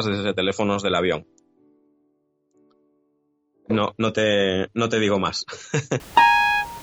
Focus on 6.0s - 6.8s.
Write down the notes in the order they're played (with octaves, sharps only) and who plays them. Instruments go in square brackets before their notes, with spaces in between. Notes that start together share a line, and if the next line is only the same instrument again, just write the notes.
[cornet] G#5 [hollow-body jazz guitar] A#5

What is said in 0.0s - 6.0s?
desde teléfonos del avión. No, no te, no te digo más.